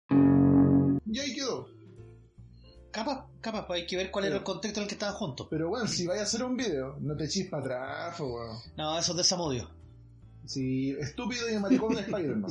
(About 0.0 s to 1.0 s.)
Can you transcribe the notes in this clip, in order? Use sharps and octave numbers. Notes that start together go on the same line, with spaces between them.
F#1 C#3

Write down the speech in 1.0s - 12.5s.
Y ahí quedó. Capaz, capaz, pues hay que ver cuál era el contexto en el que estaban juntos. Pero bueno, si vais a hacer un video, no te echis para atrás, po, weón. No, eso es de Samudio. Si estúpido y maricón de Spider-Man.